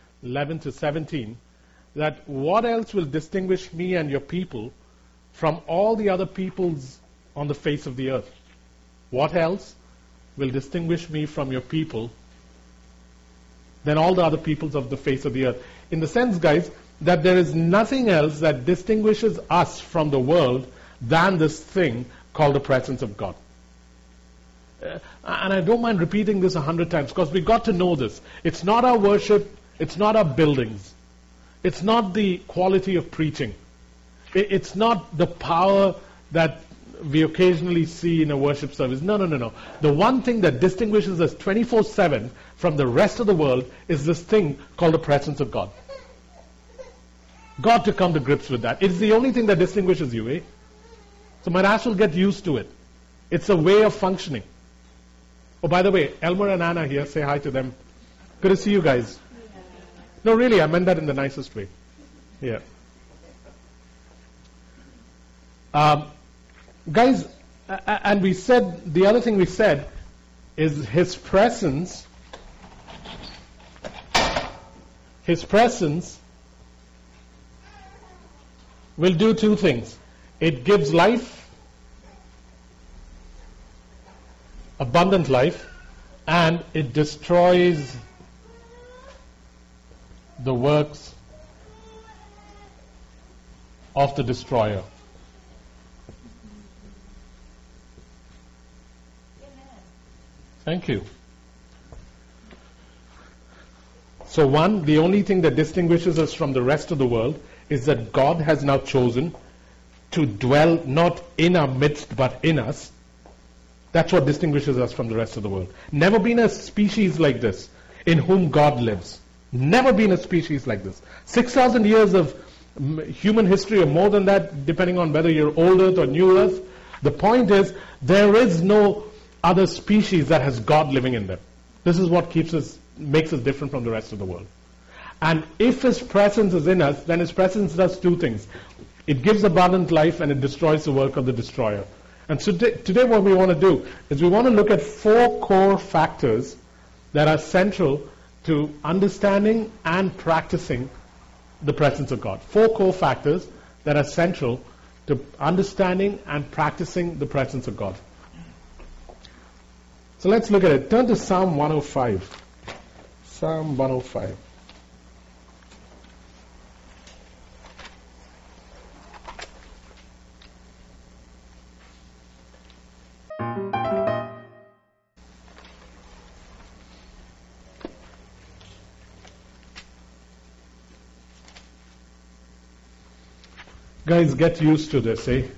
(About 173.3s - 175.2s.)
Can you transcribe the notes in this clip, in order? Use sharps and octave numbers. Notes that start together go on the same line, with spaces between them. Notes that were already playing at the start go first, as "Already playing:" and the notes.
Already playing: D#5
A#2
G3
A#2 G5
E5
G3
E5
A#2 D#5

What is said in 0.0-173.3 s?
11 to 17, that what else will distinguish me and your people from all the other peoples on the face of the earth? What else will distinguish me from your people than all the other peoples of the face of the earth? In the sense, guys, that there is nothing else that distinguishes us from the world than this thing called the presence of God. Uh, and I don't mind repeating this a hundred times because we got to know this. It's not our worship, it's not our buildings, it's not the quality of preaching. It's not the power that we occasionally see in a worship service. No, no, no, no. The one thing that distinguishes us 24 7 from the rest of the world is this thing called the presence of God. Got to come to grips with that. It's the only thing that distinguishes you, eh? So my as will get used to it. It's a way of functioning. Oh, by the way, Elmer and Anna here, say hi to them. Good to see you guys. No, really, I meant that in the nicest way. Yeah. Um, guys, and we said, the other thing we said is his presence, his presence will do two things. It gives life, abundant life, and it destroys the works of the destroyer. Thank you. So, one, the only thing that distinguishes us from the rest of the world is that God has now chosen to dwell not in our midst but in us. That's what distinguishes us from the rest of the world. Never been a species like this in whom God lives. Never been a species like this. 6,000 years of human history or more than that, depending on whether you're old earth or new earth. The point is, there is no other species that has God living in them. This is what keeps us, makes us different from the rest of the world. And if His presence is in us, then His presence does two things. It gives abundant life and it destroys the work of the destroyer. And so today, today what we want to do is we want to look at four core factors that are central to understanding and practicing the presence of God. Four core factors that are central to understanding and practicing the presence of God. So let's look at it. Turn to Psalm 105. Psalm 105.